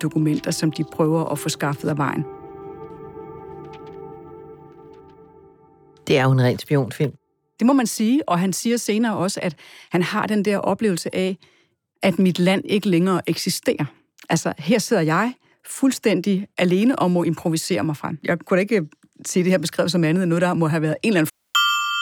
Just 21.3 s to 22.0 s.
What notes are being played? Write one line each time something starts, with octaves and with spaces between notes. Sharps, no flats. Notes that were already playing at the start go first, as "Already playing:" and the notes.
D6 F6 G7